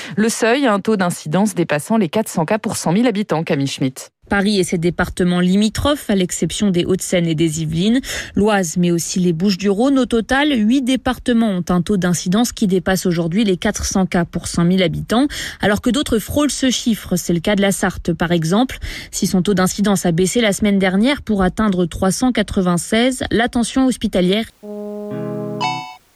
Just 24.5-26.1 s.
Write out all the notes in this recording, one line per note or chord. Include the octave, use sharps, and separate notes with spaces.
G#3
C3 E3
F#5 A5 B5